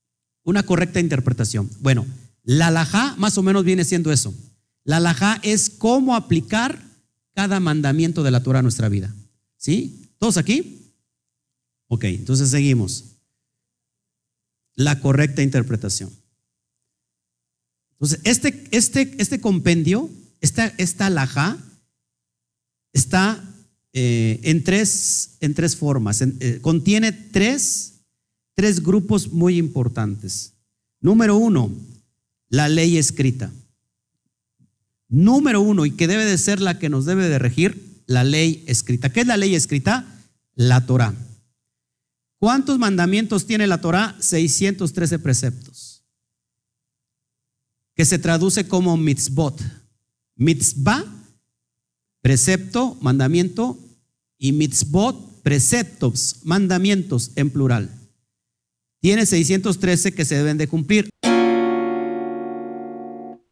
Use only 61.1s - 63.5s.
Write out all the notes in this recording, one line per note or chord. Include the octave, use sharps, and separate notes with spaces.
D3 A#3 C#4 F4 F#4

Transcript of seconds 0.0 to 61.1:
una correcta interpretación. Bueno, la alajá más o menos viene siendo eso. La alajá es cómo aplicar cada mandamiento de la Torah a nuestra vida. ¿Sí? ¿Todos aquí? Ok, entonces seguimos. La correcta interpretación. Entonces, este, este, este compendio, esta, esta alajá, está eh, en, tres, en tres formas. Eh, contiene tres, tres grupos muy importantes. Número uno, la ley escrita. Número uno, y que debe de ser la que nos debe de regir, la ley escrita. ¿Qué es la ley escrita? La Torah. ¿Cuántos mandamientos tiene la Torah? 613 preceptos. Que se traduce como mitzvot. Mitzvah, precepto, mandamiento, y mitzvot, preceptos, mandamientos en plural. Tiene 613 que se deben de cumplir.